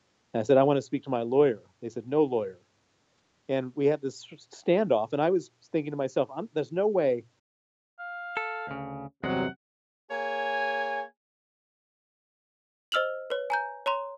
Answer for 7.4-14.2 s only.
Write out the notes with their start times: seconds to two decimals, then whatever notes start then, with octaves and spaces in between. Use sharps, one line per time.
7.99 F5
8.37 A4
8.67 D2 C#3
9.24 E2 G2 C3 F#3 G#3 F#5
10.11 A#3 G#4 C#5 G#5
12.92 C5 D#5 E6 F6 F7 F#7
13.30 B4 C#5
13.50 G#5 A#5 G6
13.86 C#5 A#5 C6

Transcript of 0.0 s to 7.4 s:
And I said, I want to speak to my lawyer. They said, no lawyer. And we had this standoff. And I was thinking to myself, there's no way